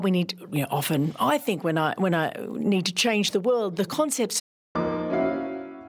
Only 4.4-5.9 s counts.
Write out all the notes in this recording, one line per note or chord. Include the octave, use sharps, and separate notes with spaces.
F3 A#3 D#4 D6
C#4 E4 F#4 E5 F5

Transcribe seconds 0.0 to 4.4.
we need to, you know, often I think when I when I need to change the world, the concepts